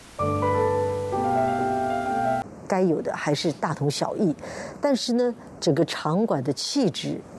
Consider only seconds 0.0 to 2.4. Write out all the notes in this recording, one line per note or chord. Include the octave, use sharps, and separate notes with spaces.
G2 D3 A3 D5 D6
B4 B5
A4 A5
B2 A3 G4 G5
F5
E5
F5
G4 G5
F5
F5
B2 A3 G5
F5
E5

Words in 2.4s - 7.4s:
该有的还是大同小异，但是呢，整个场馆的气质